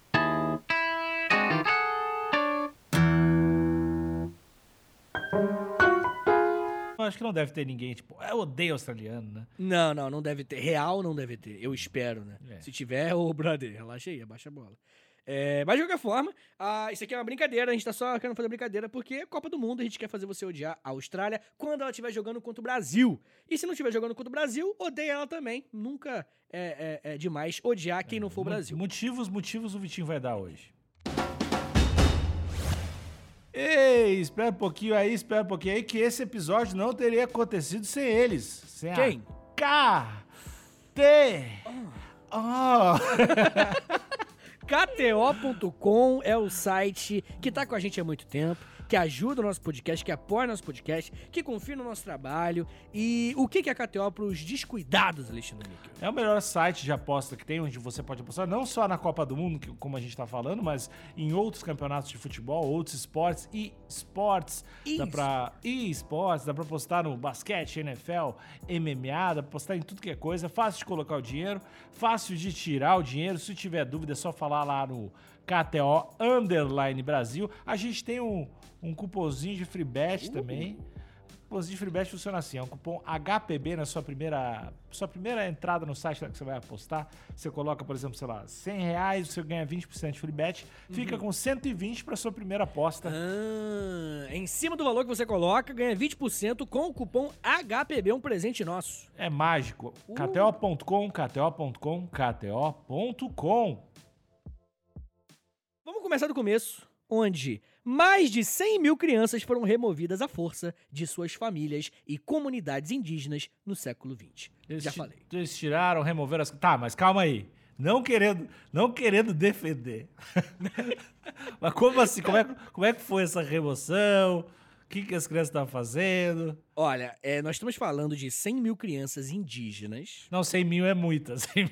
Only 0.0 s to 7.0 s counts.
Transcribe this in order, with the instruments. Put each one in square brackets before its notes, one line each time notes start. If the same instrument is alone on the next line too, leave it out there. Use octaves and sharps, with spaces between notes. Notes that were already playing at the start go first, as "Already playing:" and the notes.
[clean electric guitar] D#2 E4 G#4 A5
E4
G#3 C4 D4 F#4 G#4 D#5
D#3 E3 F4 G4
G#4 A4 C#5 F#5
D4 C#5 D5
[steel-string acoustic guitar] E2 E3
[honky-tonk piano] G6
G3 G#3
[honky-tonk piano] F4 F#4 C#6 [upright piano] F#6
[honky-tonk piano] B5
[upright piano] F4 G#4